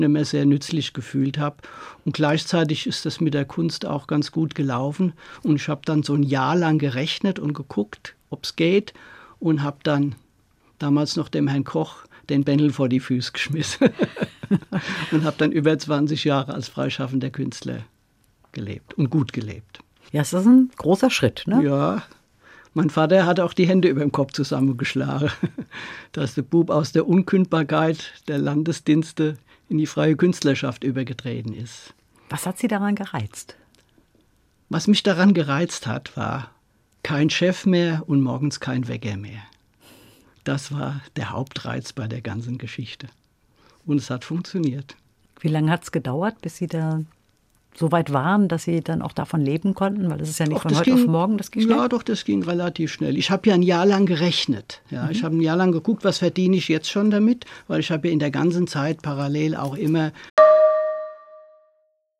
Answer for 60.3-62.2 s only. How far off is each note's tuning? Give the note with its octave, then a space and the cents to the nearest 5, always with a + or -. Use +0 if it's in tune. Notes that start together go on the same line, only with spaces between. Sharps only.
D#5 +0 D6 +0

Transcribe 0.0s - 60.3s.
nicht mehr sehr nützlich gefühlt habe. Und gleichzeitig ist das mit der Kunst auch ganz gut gelaufen. Und ich habe dann so ein Jahr lang gerechnet und geguckt, ob es geht. Und habe dann damals noch dem Herrn Koch den Bändel vor die Füße geschmissen. und habe dann über 20 Jahre als freischaffender Künstler gelebt und gut gelebt. Ja, es ist ein großer Schritt, ne? Ja. Mein Vater hat auch die Hände über dem Kopf zusammengeschlagen, dass der Bub aus der Unkündbarkeit der Landesdienste in die freie Künstlerschaft übergetreten ist. Was hat Sie daran gereizt? Was mich daran gereizt hat, war kein Chef mehr und morgens kein Wecker mehr. Das war der Hauptreiz bei der ganzen Geschichte. Und es hat funktioniert. Wie lange hat es gedauert, bis Sie da so weit waren, dass Sie dann auch davon leben konnten? Weil das ist ja nicht Ach, von heute ging, auf morgen, das ging Ja, doch, das ging relativ schnell. Ich habe ja ein Jahr lang gerechnet. Ja, mhm. Ich habe ein Jahr lang geguckt, was verdiene ich jetzt schon damit, weil ich habe ja in der ganzen Zeit parallel auch immer